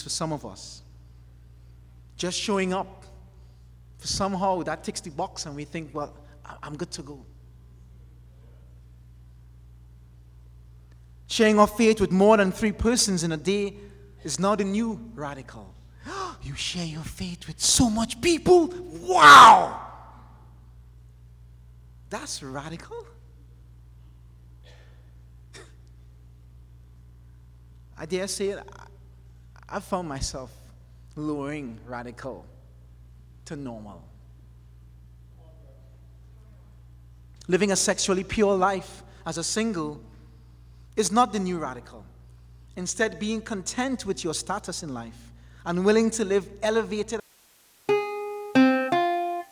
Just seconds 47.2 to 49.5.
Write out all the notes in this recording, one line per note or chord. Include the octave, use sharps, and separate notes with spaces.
G#4
C4
F4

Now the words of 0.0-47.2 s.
for some of us. Just showing up, somehow that ticks the box, and we think, well, I'm good to go. Sharing our faith with more than three persons in a day is not a new radical. you share your faith with so much people? Wow! That's radical. I dare say it, I found myself lowering radical to normal. Living a sexually pure life as a single is not the new radical. Instead, being content with your status in life and willing to live elevated